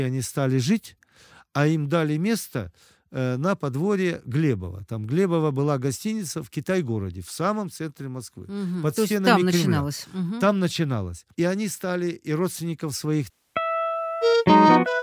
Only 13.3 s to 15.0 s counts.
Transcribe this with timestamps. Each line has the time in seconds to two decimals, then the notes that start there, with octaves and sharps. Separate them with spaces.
13.57 E5
14.22 A#4
14.47 F#3 G#3 D#4
14.68 F3 B3 F#4
14.86 B4 E5 F#6